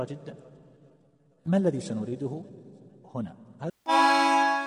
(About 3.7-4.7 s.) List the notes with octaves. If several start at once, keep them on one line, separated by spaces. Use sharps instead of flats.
C#4 E4 G#5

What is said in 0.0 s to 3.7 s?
جدا. ما الذي سنريده هنا؟ هذه